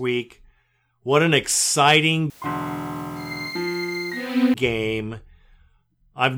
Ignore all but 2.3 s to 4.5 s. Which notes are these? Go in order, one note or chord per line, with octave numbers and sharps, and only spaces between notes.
E1 D3 C6
C7
F3
B3 C4 A#6